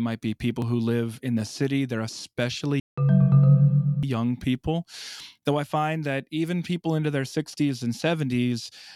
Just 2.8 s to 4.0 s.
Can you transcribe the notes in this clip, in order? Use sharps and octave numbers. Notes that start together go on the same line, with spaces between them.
C#3
F#3
C3
C#3
D3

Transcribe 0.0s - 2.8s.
might be people who live in the city. They're especially